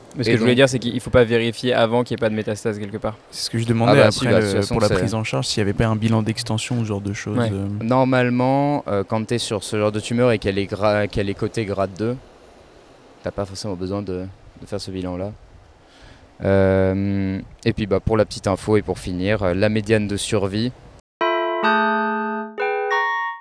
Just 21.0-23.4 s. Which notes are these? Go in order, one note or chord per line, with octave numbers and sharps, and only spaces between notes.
F4 A4 E5 B5
A3 G#4 A5 D#6 F#6 G6
G#4 B4 G5
A#5 C#6 A#6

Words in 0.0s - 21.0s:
Mais ce Et que je voulais dire, c'est qu'il faut pas vérifier avant qu'il n'y ait pas de métastase quelque part. C'est ce que je demandais Ah bah après si, bah, le- façon, pour la prise en charge, s'il n'y avait pas un bilan d'extension ou ce genre de choses. Ouais. euh, Normalement, euh, quand tu es sur ce genre de tumeur et qu'elle est, gra- qu'elle est cotée grade 2, t'as pas forcément besoin de, de faire ce bilan-là. Euh, et puis bah, pour la petite info et pour finir, la médiane de survie,